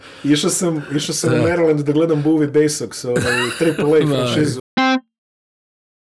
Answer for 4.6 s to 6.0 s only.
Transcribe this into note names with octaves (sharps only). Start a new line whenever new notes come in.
C4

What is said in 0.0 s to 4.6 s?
Išao sam, išao sam u Maryland da gledam Bowie Basics, ovaj, Triple A franšizu.